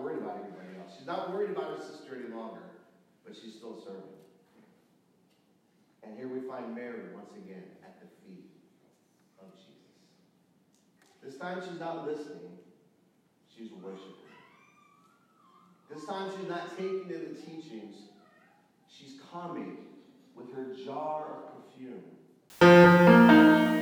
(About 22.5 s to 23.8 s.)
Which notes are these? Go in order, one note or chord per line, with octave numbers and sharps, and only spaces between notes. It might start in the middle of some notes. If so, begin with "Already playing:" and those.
F3
F3
A#3
D#4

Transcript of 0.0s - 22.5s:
worried about anybody else. She's not worried about her sister any longer, but she's still serving. And here we find Mary once again at the feet of Jesus. This time she's not listening, she's worshiping. This time she's not taking in the teachings, she's coming with her jar of perfume